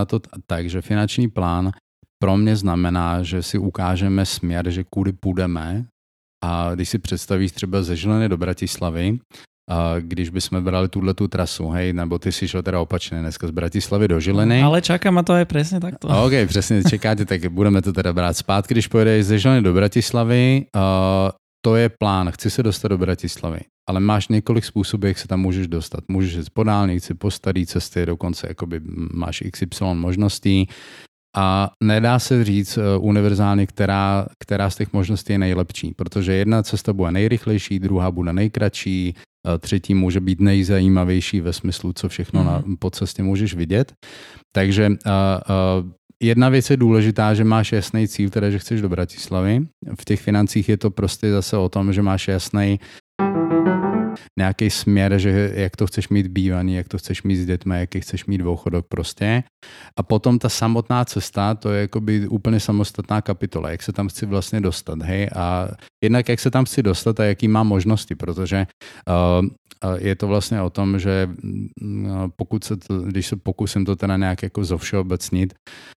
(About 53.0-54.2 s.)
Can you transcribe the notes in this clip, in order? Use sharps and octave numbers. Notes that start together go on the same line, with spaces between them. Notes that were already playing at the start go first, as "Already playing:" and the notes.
G3
E3
E3
F#3
G3
A3